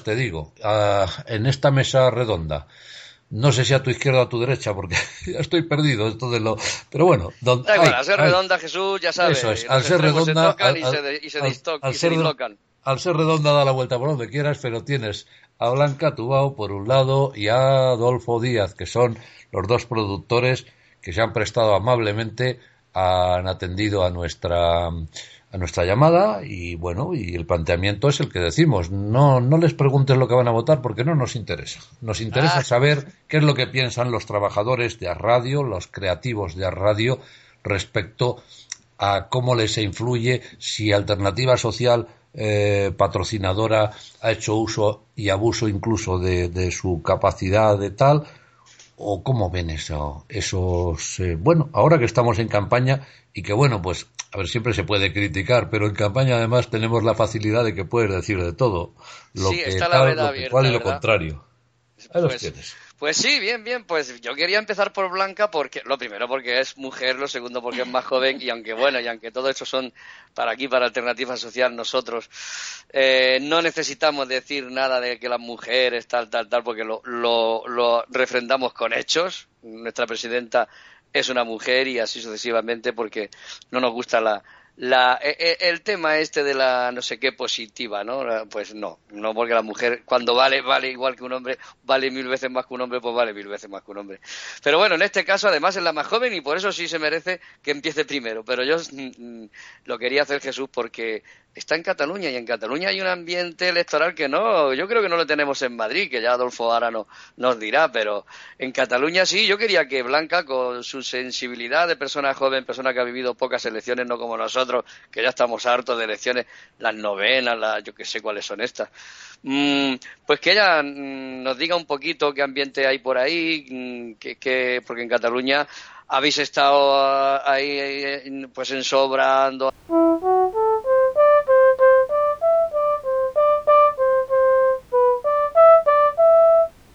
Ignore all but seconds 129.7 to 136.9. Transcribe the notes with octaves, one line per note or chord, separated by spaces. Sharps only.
E4
F#4
A4
C5
D5
C5
C5
D5
E5
D5
C5
D5
D5
C5
C5
B4
D5
E5
D5
E5